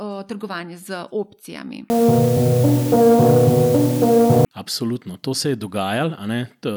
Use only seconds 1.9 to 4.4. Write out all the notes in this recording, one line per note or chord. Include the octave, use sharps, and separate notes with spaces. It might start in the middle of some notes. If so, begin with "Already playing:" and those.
Already playing: A#3
B2
B2
D4
A#3
B2
B2
D4
A#3
B2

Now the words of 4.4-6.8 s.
Absolutno, to se je dogajalo,